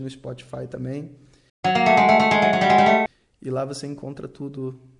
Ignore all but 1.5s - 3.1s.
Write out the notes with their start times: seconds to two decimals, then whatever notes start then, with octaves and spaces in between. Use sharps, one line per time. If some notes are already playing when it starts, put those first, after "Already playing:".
1.64 F#3
1.75 A#3
1.86 A3
1.97 G#3
2.09 A3
2.20 A3
2.31 G#3
2.42 F#3
2.53 F#3
2.61 G3
2.70 G#3
2.78 G3
2.86 A3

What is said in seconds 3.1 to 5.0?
E lá você encontra tudo